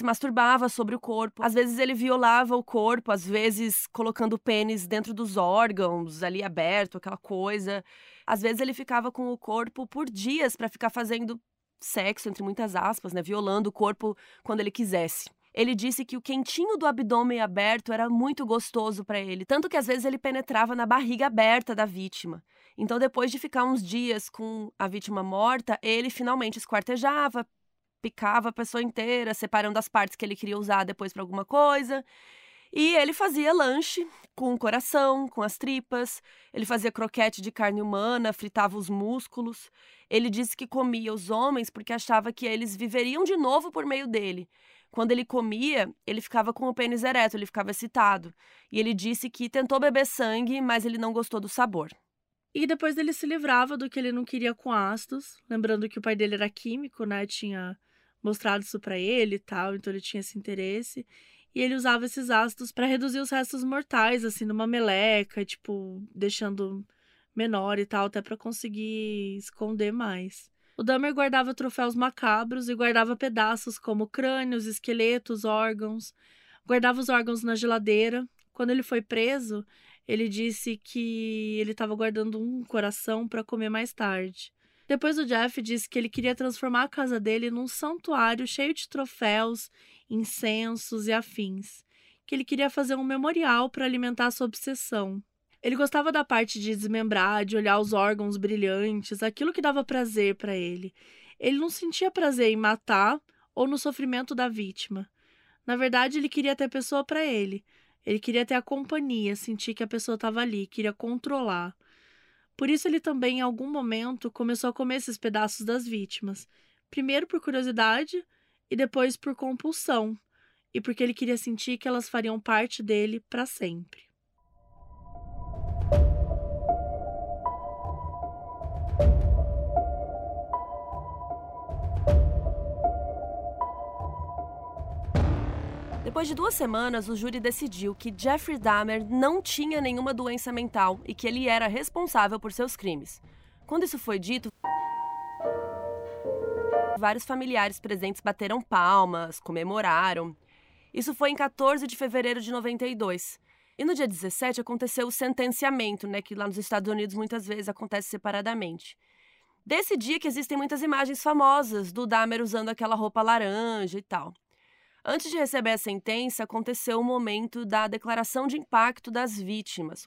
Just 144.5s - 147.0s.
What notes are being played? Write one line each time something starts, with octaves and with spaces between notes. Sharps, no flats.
G5 A#5
E5
A#4 D5
A4 C5
A#4
A#4
D5 F5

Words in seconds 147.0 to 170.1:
vários familiares presentes bateram palmas, comemoraram. Isso foi em 14 de fevereiro de 92. E no dia 17 aconteceu o sentenciamento, né, que lá nos Estados Unidos muitas vezes acontece separadamente. Desse dia que existem muitas imagens famosas do Dahmer usando aquela roupa laranja e tal. Antes de receber a sentença, aconteceu o momento da declaração de impacto das vítimas,